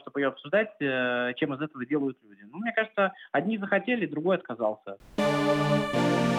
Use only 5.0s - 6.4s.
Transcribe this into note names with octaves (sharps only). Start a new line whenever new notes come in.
D3 G#3 D4 D5
C3 F3 A#3 D4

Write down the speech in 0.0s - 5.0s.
чтобы ее обсуждать, э, чем из этого делают люди. Ну, мне кажется, одни захотели, другой отказался.